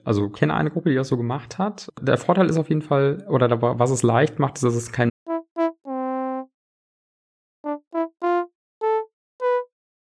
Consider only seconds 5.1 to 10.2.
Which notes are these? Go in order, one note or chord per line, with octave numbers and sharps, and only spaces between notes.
E4
E4
C4
D4
E4
F4
A4
B4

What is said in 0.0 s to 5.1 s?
Also kenne eine Gruppe, die das so gemacht hat. Der Vorteil ist auf jeden Fall, oder was es leicht macht, ist, dass es keinen